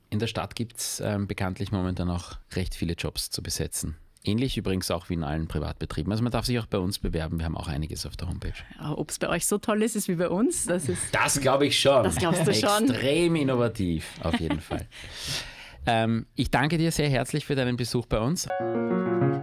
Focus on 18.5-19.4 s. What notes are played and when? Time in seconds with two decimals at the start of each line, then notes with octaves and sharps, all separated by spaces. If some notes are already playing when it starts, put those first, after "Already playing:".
Already playing: C#5 F#5
18.60 A#2
18.75 A#3
18.90 F#3
19.06 A#2
19.21 C#3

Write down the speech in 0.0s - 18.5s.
In der Stadt gibt es ähm, bekanntlich momentan auch recht viele Jobs zu besetzen. Ähnlich übrigens auch wie in allen Privatbetrieben. Also man darf sich auch bei uns bewerben. Wir haben auch einiges auf der Homepage. Ob es bei euch so toll ist, ist wie bei uns, das ist Das glaube ich schon. Das glaubst du schon. Extrem innovativ, auf jeden Fall. Ähm, ich danke dir sehr herzlich für deinen Besuch bei uns.